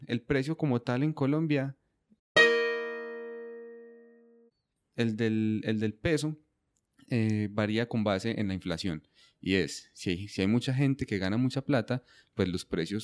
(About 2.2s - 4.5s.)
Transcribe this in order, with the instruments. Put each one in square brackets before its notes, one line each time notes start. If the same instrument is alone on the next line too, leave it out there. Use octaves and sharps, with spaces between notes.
[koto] A#3 E4 A#4 [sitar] D#5